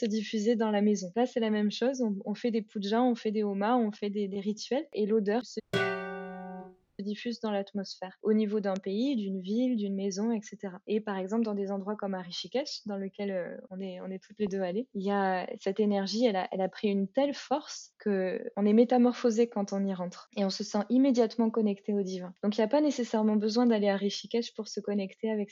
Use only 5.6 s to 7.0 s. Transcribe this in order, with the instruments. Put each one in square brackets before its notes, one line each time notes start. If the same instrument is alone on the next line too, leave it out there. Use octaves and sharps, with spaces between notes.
[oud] F#3 G4 E5